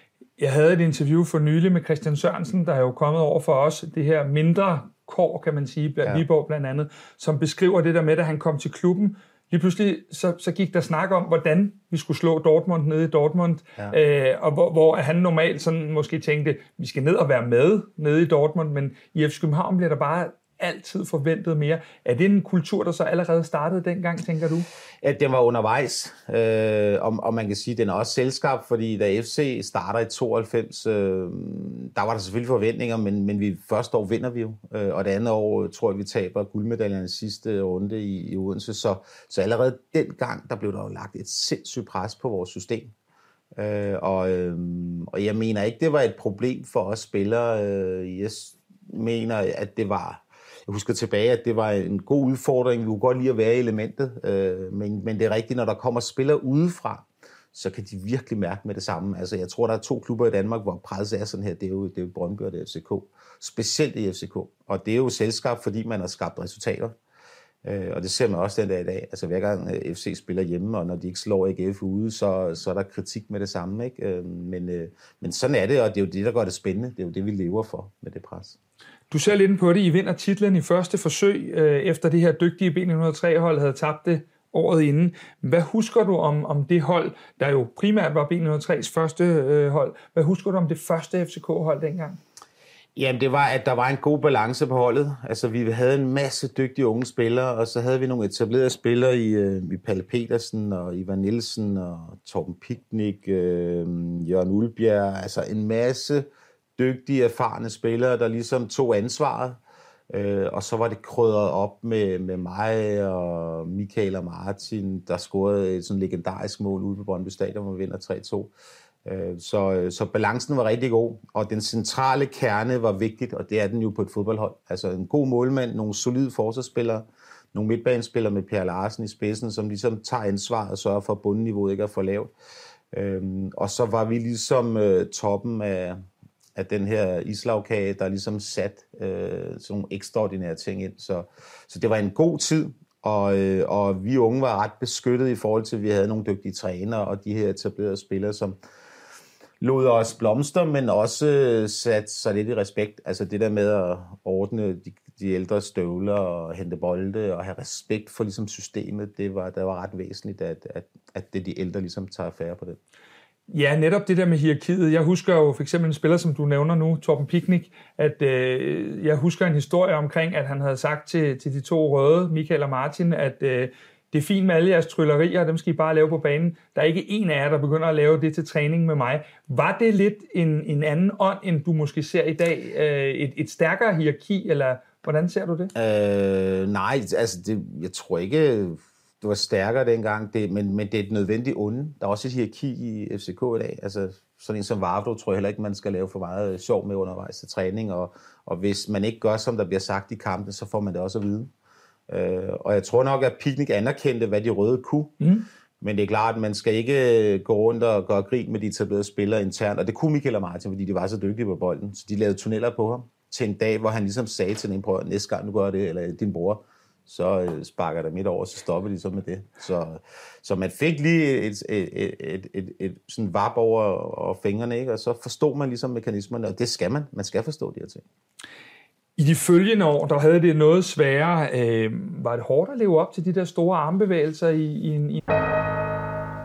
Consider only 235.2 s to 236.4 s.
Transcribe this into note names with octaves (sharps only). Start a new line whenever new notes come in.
G#1 A4 D#5 D#7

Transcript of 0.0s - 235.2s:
Jeg havde et interview for nylig med Christian Sørensen, der er jo kommet over for os, det her mindre kår, kan man sige, blandt ja. Viborg blandt andet, som beskriver det der med, at han kom til klubben, lige pludselig så, så gik der snak om, hvordan vi skulle slå Dortmund nede i Dortmund, ja. øh, og hvor, hvor han normalt sådan måske tænkte, vi skal ned og være med nede i Dortmund, men i FC København bliver der bare altid forventet mere. Er det en kultur, der så allerede startede dengang, tænker du? Ja, den var undervejs, øh, og, og man kan sige, at den er også selskab, fordi da FC starter i 92, øh, der var der selvfølgelig forventninger, men, men vi første år vinder vi jo, øh, og det andet år øh, tror jeg, vi taber guldmedaljerne sidste øh, runde i, i Odense, så, så allerede dengang, der blev der jo lagt et sindssygt pres på vores system. Øh, og, øh, og jeg mener ikke, det var et problem for os spillere. Øh, jeg mener, at det var jeg husker tilbage, at det var en god udfordring. Vi kunne godt lide at være i elementet, øh, men, men det er rigtigt, når der kommer spillere udefra, så kan de virkelig mærke med det samme. Altså, jeg tror, der er to klubber i Danmark, hvor presset er sådan her. Det er jo, det er jo Brøndby og det er FCK. Specielt i FCK. Og det er jo selskab, fordi man har skabt resultater. Øh, og det ser man også den dag i dag. Altså hver gang øh, FC spiller hjemme, og når de ikke slår AGF ude, så, så er der kritik med det samme. Ikke? Øh, men, øh, men sådan er det, og det er jo det, der gør det spændende. Det er jo det, vi lever for med det pres. Du ser lidt på det. I vinder titlen i første forsøg, øh, efter det her dygtige B903-hold havde tabt det året inden. Hvad husker du om, om det hold, der jo primært var B903's første øh, hold? Hvad husker du om det første FCK-hold dengang? Jamen, det var, at der var en god balance på holdet. Altså, vi havde en masse dygtige unge spillere, og så havde vi nogle etablerede spillere i, øh, i Palle Petersen og Ivan Nielsen og Torben Piknik, øh, Jørgen Ulbjerg. Altså, en masse dygtige, erfarne spillere, der ligesom tog ansvaret. Øh, og så var det krydret op med, med mig og Michael og Martin, der scorede et sådan legendarisk mål ude på Brøndby Stadion, hvor vi vinder 3-2. Øh, så, så balancen var rigtig god, og den centrale kerne var vigtigt, og det er den jo på et fodboldhold. Altså en god målmand, nogle solide forsvarsspillere, nogle midtbanespillere med Per Larsen i spidsen, som ligesom tager ansvar og sørger for, at bundniveauet ikke er for lavt. Øhm, og så var vi ligesom øh, toppen af, at den her islagkage, der ligesom sat øh, sådan nogle ekstraordinære ting ind. Så, så det var en god tid, og, øh, og vi unge var ret beskyttet i forhold til, at vi havde nogle dygtige trænere og de her etablerede spillere, som lod os blomster, men også øh, sat sig lidt i respekt. Altså det der med at ordne de, de ældre støvler og hente bolde og have respekt for ligesom systemet, det var, det var ret væsentligt, at, at, at det de ældre ligesom tager affære på det. Ja, netop det der med hierarkiet. Jeg husker jo for eksempel en spiller, som du nævner nu, Torben Piknik, at øh, jeg husker en historie omkring, at han havde sagt til, til de to røde, Michael og Martin, at øh, det er fint med alle jeres tryllerier, dem skal I bare lave på banen. Der er ikke en af jer, der begynder at lave det til træning med mig. Var det lidt en, en anden ånd, end du måske ser i dag? Øh, et, et stærkere hierarki, eller hvordan ser du det? Øh, nej, altså det, jeg tror ikke det var stærkere dengang, det, men, men det er et nødvendigt onde. Der er også et hierarki i FCK i dag. Altså, sådan en som Vavdo tror jeg heller ikke, man skal lave for meget sjov med undervejs til træning, og, og hvis man ikke gør, som der bliver sagt i kampen, så får man det også at vide. Øh, og jeg tror nok, at Picnic anerkendte, hvad de røde kunne, mm. men det er klart, at man skal ikke gå rundt og gøre grin med de etablerede spillere internt, og det kunne Michael og Martin, fordi de var så dygtige på bolden, så de lavede tunneller på ham til en dag, hvor han ligesom sagde til den prøv næste gang du gør det, eller din bror, så øh, sparker der midt over, så stopper de så med det. Så, så man fik lige et, et, et, et, et, et sådan vap over, over fingrene, ikke? og så forstod man ligesom mekanismerne, og det skal man. Man skal forstå de her ting. I de følgende år, der havde det noget sværere. Øh, var det hårdt at leve op til de der store armbevægelser i, i, en, i